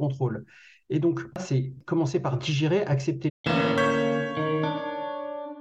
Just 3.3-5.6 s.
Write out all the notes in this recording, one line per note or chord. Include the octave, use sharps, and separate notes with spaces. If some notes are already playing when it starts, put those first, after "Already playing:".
A1 D3 E3 A#3 C#4 E7
C#5 G6 B6
D#3
D4